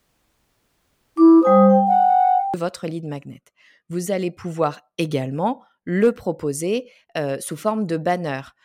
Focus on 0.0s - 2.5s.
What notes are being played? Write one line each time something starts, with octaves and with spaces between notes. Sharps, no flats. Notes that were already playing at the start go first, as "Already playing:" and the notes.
E4 D6
G3 C5 G#5 D#6
G5
F#5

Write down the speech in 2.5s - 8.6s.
votre lead magnet. Vous allez pouvoir également le proposer euh, sous forme de banner.